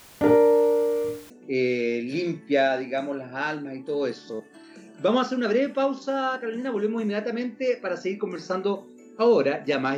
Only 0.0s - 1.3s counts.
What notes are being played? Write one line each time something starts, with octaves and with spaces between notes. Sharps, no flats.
D4 A#4